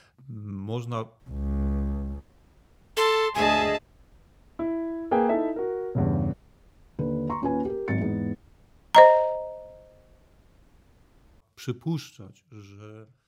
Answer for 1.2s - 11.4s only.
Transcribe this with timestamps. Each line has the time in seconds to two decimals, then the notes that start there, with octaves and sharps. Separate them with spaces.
1.30 C#2
2.97 A4 A5 C6
3.35 D2 G#4 D#5 E5 G#5 A5
4.59 E4
5.11 A#3 G#4 B4 G5 G#5
5.29 D#4 E4 A4 E5
5.56 F#4 A#4
5.95 E2 G2 C#3
6.99 D#2 D3 B4
7.30 A#5 C6 C#6
7.42 D#2 C#4 F4 B4 G#5
7.65 G4 A#4
7.88 G#1 F#3 A6 C#7
8.00 E2 G#2 B3
8.95 C5 D#5 A#5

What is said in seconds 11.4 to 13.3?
przypuszczać, że